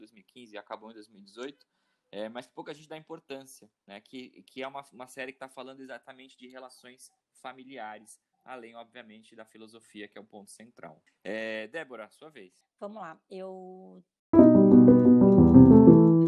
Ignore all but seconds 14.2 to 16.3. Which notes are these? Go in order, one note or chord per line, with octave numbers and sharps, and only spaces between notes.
E4
B2 D#4
G3
B2
B3
B2
G3
E2
C3
A3
E3